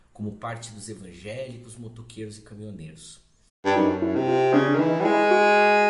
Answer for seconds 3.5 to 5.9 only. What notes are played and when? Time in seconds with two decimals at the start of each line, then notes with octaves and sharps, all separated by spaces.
3.65 G2
3.76 F#2 D#4
4.02 E4
4.15 C3
4.28 F4
4.53 C#3 D4
4.75 D#3
4.79 E3 D#4
5.00 G3
5.05 G#3 E4
5.31 F#4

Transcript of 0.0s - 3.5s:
como parte dos evangélicos, motoqueiros e caminhoneiros.